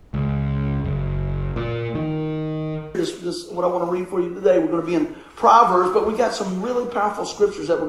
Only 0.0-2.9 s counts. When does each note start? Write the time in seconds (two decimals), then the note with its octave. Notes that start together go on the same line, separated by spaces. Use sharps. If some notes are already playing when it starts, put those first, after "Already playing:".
0.14 C#2
0.85 F#1
1.56 A#2
1.95 D#3